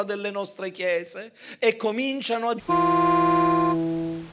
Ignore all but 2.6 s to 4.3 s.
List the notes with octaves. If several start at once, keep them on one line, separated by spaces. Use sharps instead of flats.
E3 F4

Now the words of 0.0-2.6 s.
delle nostre chiese e cominciano ad